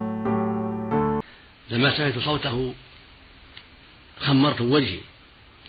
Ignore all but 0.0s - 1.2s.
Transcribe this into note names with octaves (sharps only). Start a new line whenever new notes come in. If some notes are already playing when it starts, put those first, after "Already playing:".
Already playing: A2 F#3 A3
A2 F#3 A3 G4
D2 D3 A3 A4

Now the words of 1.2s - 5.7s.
لما سمعت صوته خمرت وجهي.